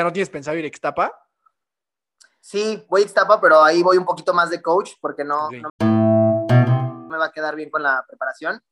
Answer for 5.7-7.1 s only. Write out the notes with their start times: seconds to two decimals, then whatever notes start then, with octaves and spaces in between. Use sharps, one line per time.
5.80 A2
6.49 B2
6.67 C3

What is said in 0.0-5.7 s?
¿No tienes pensado ir a Xtapa? Sí, voy a Ixtapa, pero ahí voy un poquito más de coach porque no, no